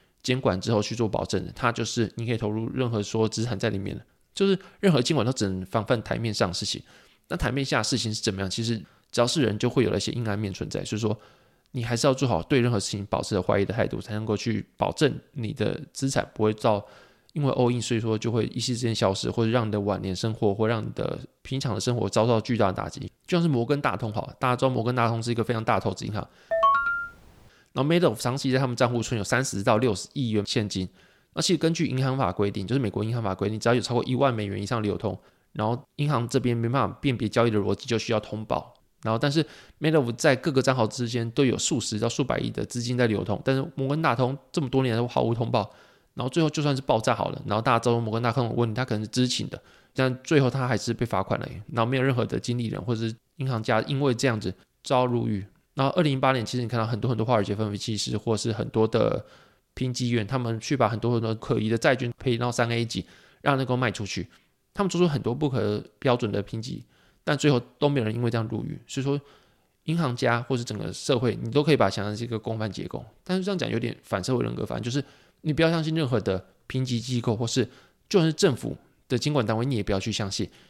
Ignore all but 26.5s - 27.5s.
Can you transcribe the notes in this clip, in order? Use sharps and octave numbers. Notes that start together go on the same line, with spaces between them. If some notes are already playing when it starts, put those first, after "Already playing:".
E5
C#6
F6
F6